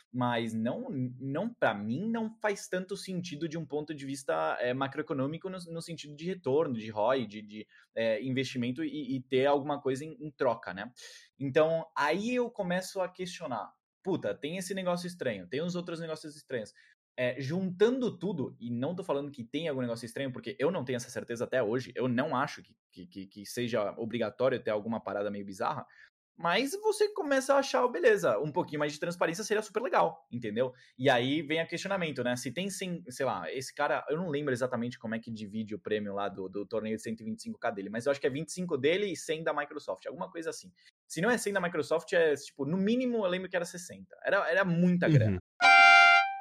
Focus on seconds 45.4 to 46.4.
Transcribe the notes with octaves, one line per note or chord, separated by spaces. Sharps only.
F5 G5